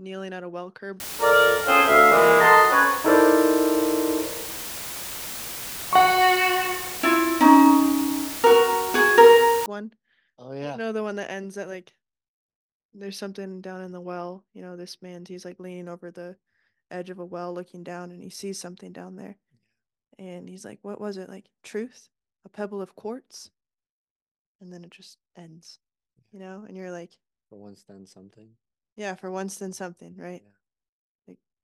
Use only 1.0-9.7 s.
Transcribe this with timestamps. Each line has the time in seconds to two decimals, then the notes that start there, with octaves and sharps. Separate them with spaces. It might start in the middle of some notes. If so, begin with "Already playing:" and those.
1.21 F2 A#4 D5
1.67 C4 C#4 F4 G#4 A4 C5
1.86 D2 E5 F5
2.11 A#2 E3 G#3
2.40 F#4 A4 D#5 A5 A#5 C6
2.71 C4 C#4 B4 C#5
3.04 D#4 E4 A4 A#4 C5 D5
5.93 F#4 F#5 C#6
7.03 E4 F4
7.41 C#4 D#4
8.44 F#4 A#4
8.94 F#4 G#4
9.18 A#4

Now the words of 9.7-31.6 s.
one. Oh yeah. You know, the one that ends at like there's something down in the well. You know, this man, he's like leaning over the edge of a well looking down and he sees something down there. Yeah. And he's like, what was it? Like truth? A pebble of quartz? And then it just ends, you know? And you're like, For once, then something. yeah, for once then something, right? Yeah. Like,